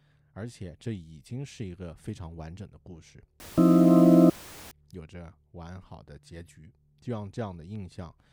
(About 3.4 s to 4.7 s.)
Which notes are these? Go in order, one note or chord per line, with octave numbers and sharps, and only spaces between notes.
F3 C4 D#4 E4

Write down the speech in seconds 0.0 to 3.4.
而且这已经是一个非常完整的故事，